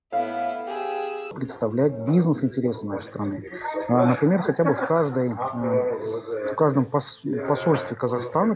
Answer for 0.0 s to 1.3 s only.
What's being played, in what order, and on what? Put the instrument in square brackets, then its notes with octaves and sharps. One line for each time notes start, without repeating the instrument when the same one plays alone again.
[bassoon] A2 [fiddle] B3 E4 [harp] F5
[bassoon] G4 [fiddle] G#4 E6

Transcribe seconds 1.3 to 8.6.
представлять бизнес-интересы нашей страны. А, например, хотя бы в, каждой, в каждом посольстве Казахстана,